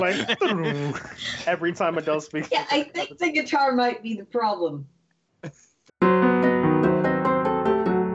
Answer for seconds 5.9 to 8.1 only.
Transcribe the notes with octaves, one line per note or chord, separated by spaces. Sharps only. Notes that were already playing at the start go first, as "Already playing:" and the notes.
F#3 C5
B3
B3 B4 D#5
D#3
F#3 C5 E5
C4 B4 D#5
C4 C5
C4 A4
A3 G4
F#3 F#4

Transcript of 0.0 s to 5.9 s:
like every time Adele speaks. Yeah, I think the guitar might be the problem.